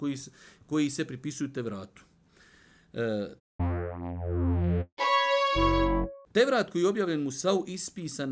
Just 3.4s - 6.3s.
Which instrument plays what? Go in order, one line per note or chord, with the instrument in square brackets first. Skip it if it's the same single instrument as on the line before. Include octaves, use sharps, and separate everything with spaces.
[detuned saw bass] F2
[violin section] C#5 [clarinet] B5
[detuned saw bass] F#1 [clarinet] E4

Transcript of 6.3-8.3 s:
Tevrat koji je objavljen Musau ispisan